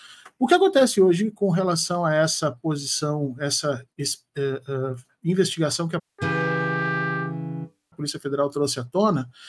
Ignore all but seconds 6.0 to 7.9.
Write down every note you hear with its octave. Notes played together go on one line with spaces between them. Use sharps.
C#3 E3 G4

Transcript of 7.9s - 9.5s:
Polícia Federal trouxe à tona,